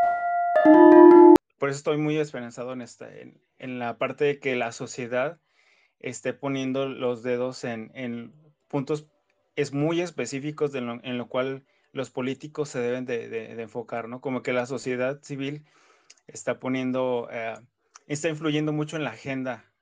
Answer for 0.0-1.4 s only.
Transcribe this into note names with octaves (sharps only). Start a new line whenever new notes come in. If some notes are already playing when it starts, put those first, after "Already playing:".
Already playing: F5
D#5
D#4
F4
F4
D#4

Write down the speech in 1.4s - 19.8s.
por eso estoy muy esperanzado en, esta, en, la parte de que la sociedad esté poniendo los dedos en, puntos es muy específicos en lo cual los políticos se deben de, enfocar, ¿no? Como que la sociedad civil está poniendo, eh, está influyendo mucho en la agenda,